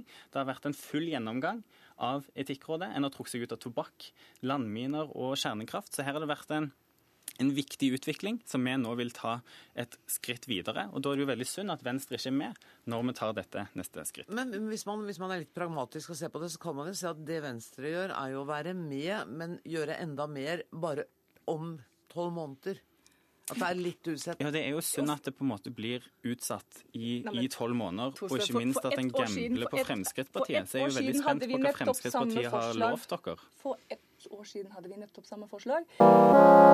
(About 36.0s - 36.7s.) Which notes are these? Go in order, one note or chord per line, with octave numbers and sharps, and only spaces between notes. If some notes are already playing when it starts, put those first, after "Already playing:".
Already playing: E3 G3 A#3
F3 G#3 C#4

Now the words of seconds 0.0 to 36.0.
Det har vært en full gjennomgang av Etikkrådet. En har trukket seg ut av tobakk, landminer og kjernekraft. Så her har det vært en en viktig utvikling som vi nå vil ta et skritt videre. Og Da er det jo veldig synd at Venstre ikke er med når vi tar dette neste skritt. Men hvis man, hvis man er litt pragmatisk og ser på det, så kan man jo si at det Venstre gjør, er jo å være med, men gjøre enda mer bare om tolv måneder. At det er litt utsatt? Ja, det er jo synd at det på en måte blir utsatt i tolv måneder. Og ikke minst at en gambler på Fremskrittspartiet. Så jeg er jo veldig spent på hva Fremskrittspartiet har lovt dere. For et år siden hadde vi nettopp samme forslag.